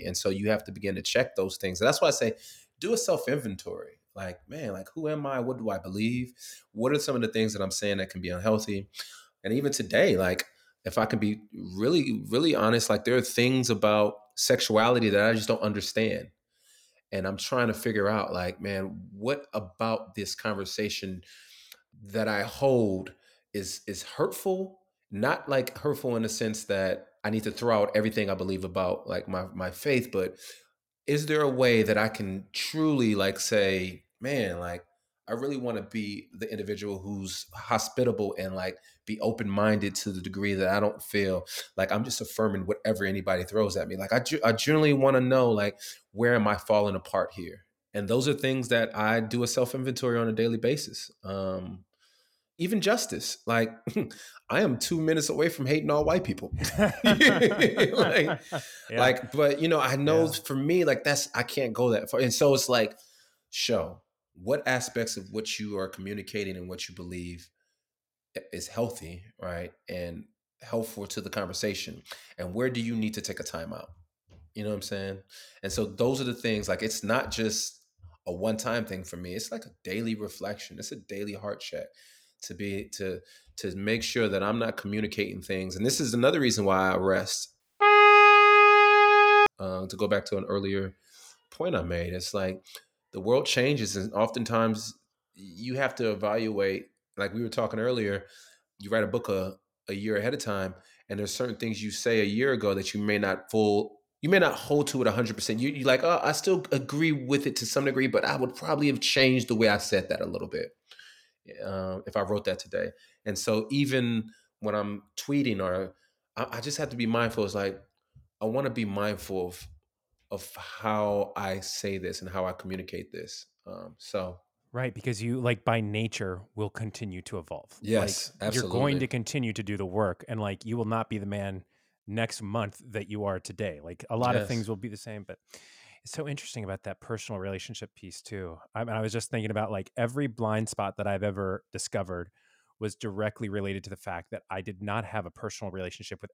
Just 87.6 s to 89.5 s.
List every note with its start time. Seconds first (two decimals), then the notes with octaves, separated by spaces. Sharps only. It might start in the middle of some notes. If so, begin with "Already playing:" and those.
87.82 G#4